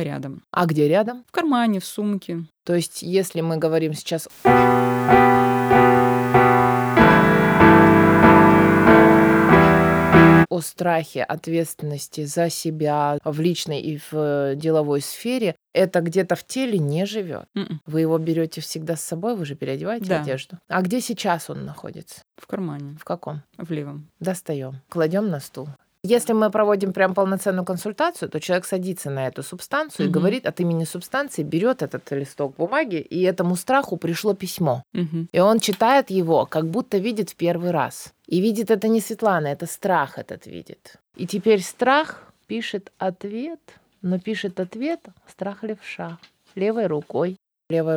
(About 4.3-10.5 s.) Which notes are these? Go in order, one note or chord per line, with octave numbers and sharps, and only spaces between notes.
B2 B3 G4
B2 B3 G4
B2 B3 G4
B2 B3 G4
G1 G2 E3 A3 E4
G1 G2 E3 A3 E4
G1 G2 E3 A3 E4
G1 G2 E3 A3 E4
E2 E3 G3 E4
E2 E3 G3 E4